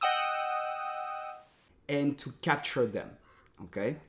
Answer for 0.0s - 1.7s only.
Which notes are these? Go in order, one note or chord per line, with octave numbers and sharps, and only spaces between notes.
D#5 F#5 G5 D#6 E6